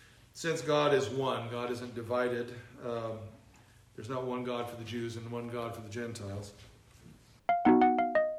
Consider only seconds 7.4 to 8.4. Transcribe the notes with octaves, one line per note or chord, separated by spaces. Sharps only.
F5
B3 D#4 F#4 F#5
F#5
F5
D#5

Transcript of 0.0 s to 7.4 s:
Since God is one, God isn't divided. Um, there's not one God for the Jews and one God for the Gentiles.